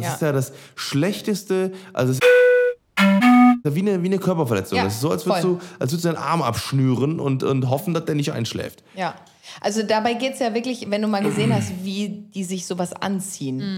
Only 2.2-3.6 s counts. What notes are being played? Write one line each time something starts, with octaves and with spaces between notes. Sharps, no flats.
B4
G3
B3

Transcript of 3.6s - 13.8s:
ist ja wie eine wie eine Körperverletzung. Das ist so, als würdest voll. du, als würdest du deinen Arm abschnüren und und hoffen, dass der nicht einschläft. Ja. Also dabei geht es ja wirklich, wenn du mal gesehen hast, wie die sich sowas anziehen.